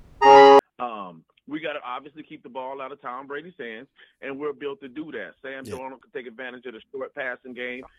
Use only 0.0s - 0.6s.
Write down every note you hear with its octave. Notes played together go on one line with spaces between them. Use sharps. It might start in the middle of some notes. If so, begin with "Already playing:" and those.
C#4 G#4 A#5
B5